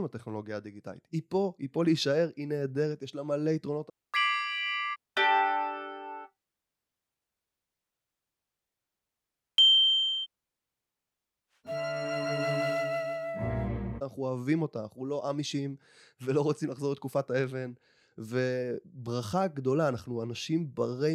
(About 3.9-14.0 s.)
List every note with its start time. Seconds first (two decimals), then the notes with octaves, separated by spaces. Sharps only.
4.14 D6 G#6 B6 C7 D7 F#7
5.17 D4 G4 A4
9.58 G7
11.68 D3 E5 F6
13.37 B1 G2 A#2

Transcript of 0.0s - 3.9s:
עם הטכנולוגיה הדיגיטלית. היא פה, היא פה להישאר, היא נהדרת, יש לה מלא יתרונות,